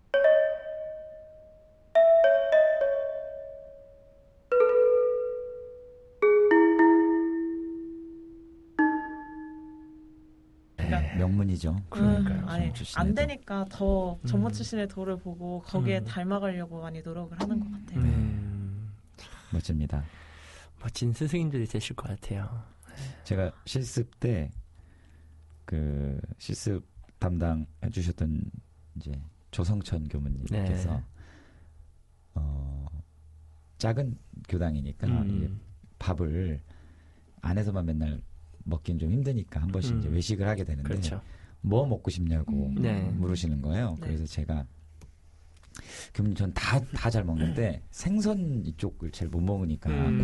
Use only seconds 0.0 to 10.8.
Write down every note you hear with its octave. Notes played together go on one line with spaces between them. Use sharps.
C#5
D#5
E5
C#5
D#5
C#5
B4
A4
B4
G#4
E4
E4
D#4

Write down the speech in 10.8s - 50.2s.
그러니까 명문이죠. 그러니까요. 음, 아니, 안 도. 되니까 더 전무 음. 출신의 도를 보고 거기에 음. 닮아가려고 많이 노력을 하는 것 같아요. 음. 멋집니다. 멋진 스승님들이 되실 것 같아요. 제가 실습 때 그 실습 담당 해 주셨던 이제 조성천 교무님께서 네. 어 작은 교당이니까 음. 밥을 안에서만 맨날 먹긴 좀 힘드니까 한 번씩 음. 이제 외식을 하게 되는데 그렇죠. 뭐 먹고 싶냐고 음. 네. 물으시는 거예요. 네. 그래서 제가 교무님 전 다 다 잘 먹는데 생선 이쪽을 잘못 먹으니까 음.